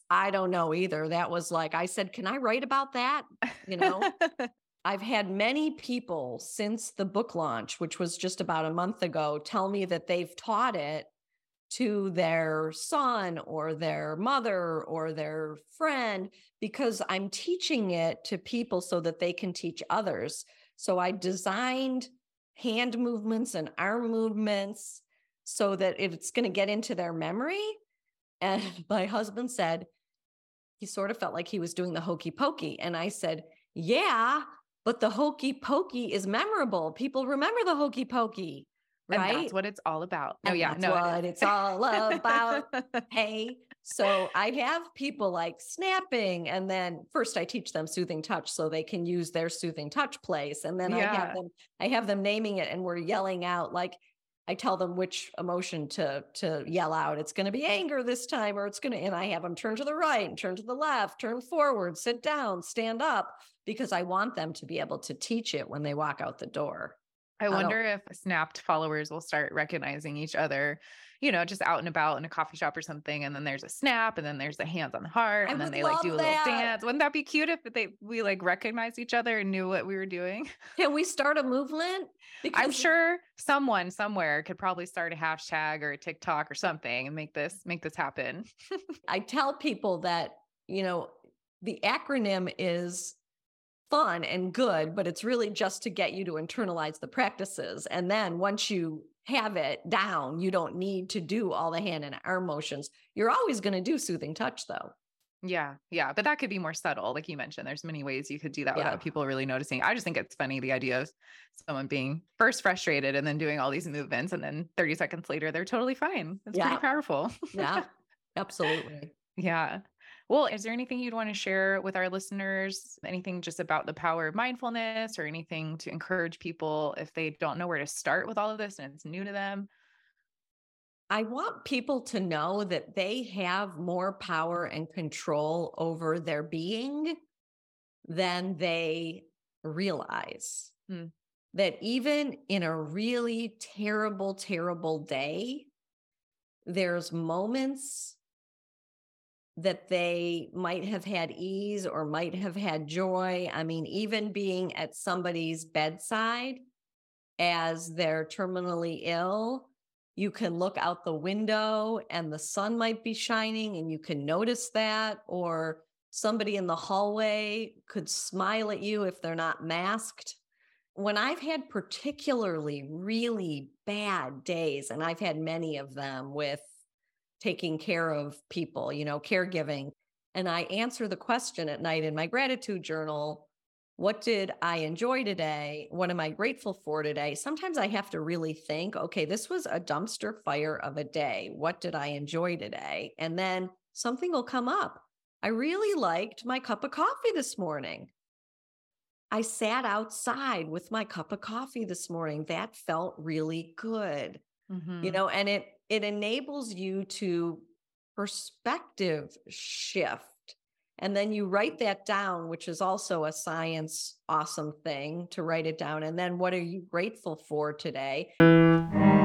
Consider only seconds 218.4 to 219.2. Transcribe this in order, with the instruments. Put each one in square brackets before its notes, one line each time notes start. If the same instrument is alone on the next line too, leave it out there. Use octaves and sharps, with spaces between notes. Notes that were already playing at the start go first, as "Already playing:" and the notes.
Already playing: [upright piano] E3
[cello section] G#2 D#3 G3